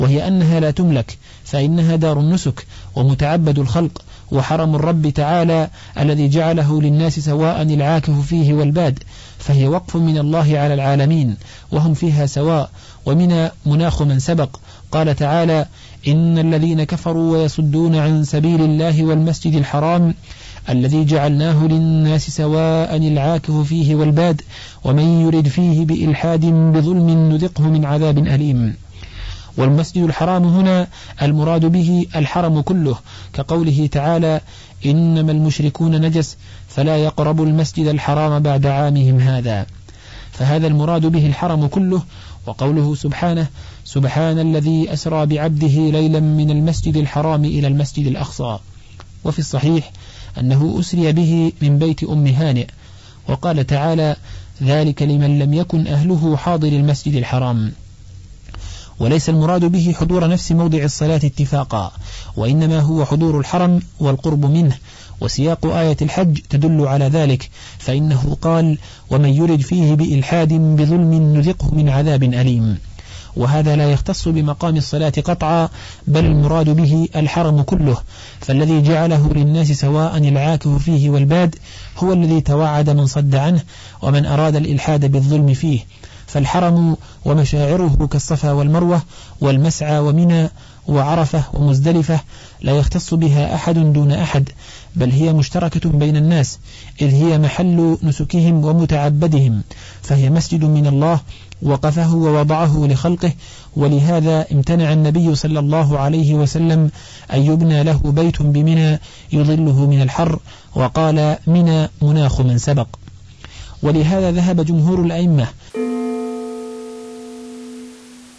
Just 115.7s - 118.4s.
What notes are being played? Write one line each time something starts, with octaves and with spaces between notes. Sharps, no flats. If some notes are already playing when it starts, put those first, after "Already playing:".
B3 A4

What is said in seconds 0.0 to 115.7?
وهي أنها لا تملك فإنها دار النسك ومتعبد الخلق وحرم الرب تعالى الذي جعله للناس سواء العاكف فيه والباد فهي وقف من الله على العالمين وهم فيها سواء ومن مناخ من سبق. قال تعالى إن الذين كفروا ويصدون عن سبيل الله والمسجد الحرام الذي جعلناه للناس سواء العاكف فيه والباد ومن يرد فيه بإلحاد بظلم نذقه من عذاب أليم. والمسجد الحرام هنا المراد به الحرم كله كقوله تعالى إنما المشركون نجس فلا يقربوا المسجد الحرام بعد عامهم هذا. فهذا المراد به الحرم كله وقوله سبحانه سبحان الذي أسرى بعبده ليلا من المسجد الحرام إلى المسجد الأقصى. وفي الصحيح أنه أسري به من بيت أم هانئ وقال تعالى ذلك لمن لم يكن أهله حاضر المسجد الحرام. وليس المراد به حضور نفس موضع الصلاة اتفاقا وإنما هو حضور الحرم والقرب منه وسياق آية الحج تدل على ذلك فإنه قال ومن يرد فيه بإلحاد بظلم نذقه من عذاب أليم وهذا لا يختص بمقام الصلاة قطعا بل المراد به الحرم كله فالذي جعله للناس سواء العاكف فيه والباد هو الذي توعد من صد عنه ومن أراد الإلحاد بالظلم فيه. فالحرم ومشاعره كالصفا والمروة والمسعى ومنى وعرفة ومزدلفة لا يختص بها أحد دون أحد بل هي مشتركة بين الناس إذ هي محل نسكهم ومتعبدهم فهي مسجد من الله وقفه ووضعه لخلقه ولهذا امتنع النبي صلى الله عليه وسلم أن يبنى له بيت بمنى يظله من الحر وقال منى مناخ من سبق. ولهذا ذهب جمهور الأئمة